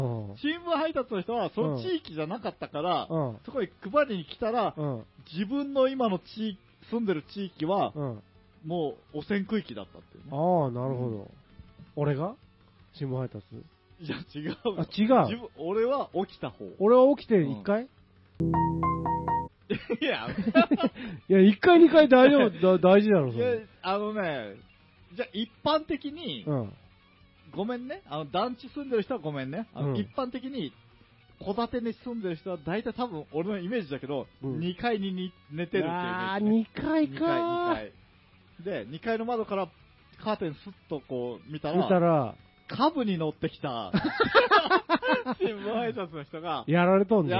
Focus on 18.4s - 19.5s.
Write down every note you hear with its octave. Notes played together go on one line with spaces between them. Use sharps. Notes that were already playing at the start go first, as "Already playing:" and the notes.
Already playing: E2 C3 E3 G3
A#5
C6
A#5
A#5